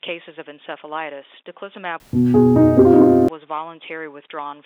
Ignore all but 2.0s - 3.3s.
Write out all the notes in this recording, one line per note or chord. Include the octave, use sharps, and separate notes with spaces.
B2
B2 G#4
B2 D#4
C4 G4
F4
D#4
C4 F4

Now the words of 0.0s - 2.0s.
cases of encephalitis, daclizumab